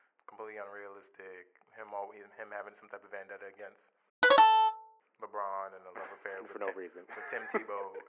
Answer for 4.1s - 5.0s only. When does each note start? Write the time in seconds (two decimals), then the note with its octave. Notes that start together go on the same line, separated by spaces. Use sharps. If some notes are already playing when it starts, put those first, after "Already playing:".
4.23 B4
4.30 C#5
4.38 A4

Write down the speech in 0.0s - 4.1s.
completely unrealistic. Him always him having some type of vendetta against